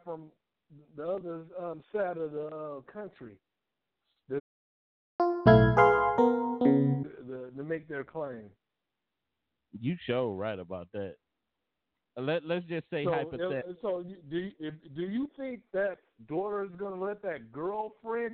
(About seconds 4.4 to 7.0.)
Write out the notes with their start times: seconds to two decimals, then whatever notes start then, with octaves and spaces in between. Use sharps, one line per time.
5.20 F4
5.46 B1 A2 A3 E4 F5 G#6
5.77 G#4 B4 F5 C6
6.18 B3 A#4
6.61 C#3 B3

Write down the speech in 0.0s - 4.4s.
from the other um, side of the uh, country to,